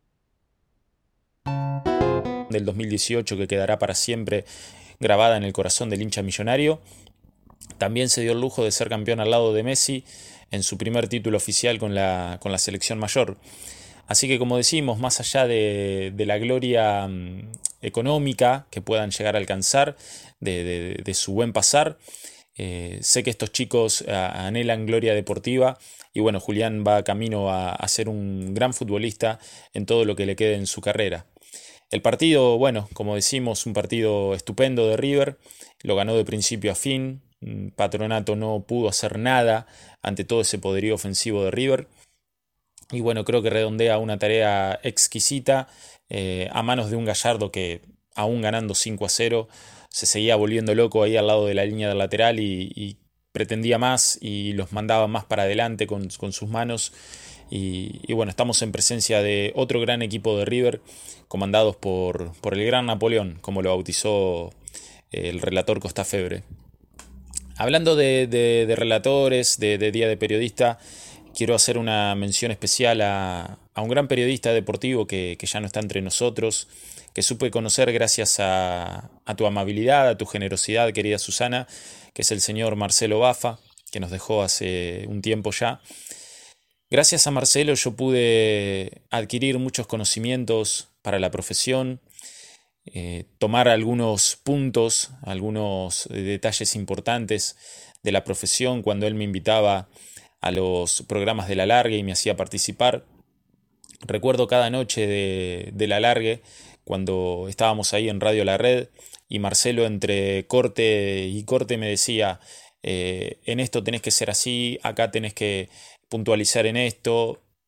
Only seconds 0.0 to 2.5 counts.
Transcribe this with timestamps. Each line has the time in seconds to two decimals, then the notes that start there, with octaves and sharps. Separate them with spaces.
1.46 C#3 A5
1.86 B3 E4 F#4
2.01 F#2 C3 F4 G#4 C5
2.25 B3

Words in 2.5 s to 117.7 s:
del 2018 que quedará para siempre grabada en el corazón del hincha millonario, también se dio el lujo de ser campeón al lado de Messi en su primer título oficial con la, con la selección mayor. Así que como decimos, más allá de, la gloria mm, económica que puedan llegar a alcanzar, de, su buen pasar, eh, sé que estos chicos anhelan gloria deportiva y bueno, Julián va camino a, a, ser un gran futbolista en todo lo que le quede en su carrera. El partido, bueno, como decimos, un partido estupendo de River, lo ganó de principio a fin, Mm, Patronato no pudo hacer nada ante todo ese poderío ofensivo de River. Y bueno, creo que redondea una tarea exquisita eh, a manos de un Gallardo que, aún ganando 5 a 0, se seguía volviendo loco ahí al lado de la línea del lateral y, pretendía más y los mandaba más para adelante con, sus manos. Y, bueno, estamos en presencia de otro gran equipo de River, comandados por, por el gran Napoleón, como lo bautizó el relator Costa Febre. Hablando de, relatores, de, Día de Periodista, quiero hacer una mención especial a, un gran periodista deportivo que, ya no está entre nosotros, que supe conocer gracias a, tu amabilidad, a tu generosidad, querida Susana, que es el señor Marcelo Bafa, que nos dejó hace un tiempo ya. Gracias a Marcelo yo pude adquirir muchos conocimientos para la profesión, eh, tomar algunos puntos, algunos eh, detalles importantes de la profesión cuando él me invitaba los programas de la largue y me hacía participar. Recuerdo cada noche de, la largue cuando estábamos ahí en Radio La Red y Marcelo entre corte y corte me decía, eh, en esto tenés que ser así, acá tenés que puntualizar en esto.